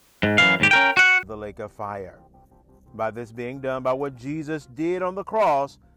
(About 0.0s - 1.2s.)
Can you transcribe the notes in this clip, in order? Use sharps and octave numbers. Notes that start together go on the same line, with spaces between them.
G#2
F#2 C3 E3 F5
D#2 G#2 G4
C#4 A#4 G5
F#4 F#5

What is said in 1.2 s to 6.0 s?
the lake of fire. By this being done, by what Jesus did on the cross,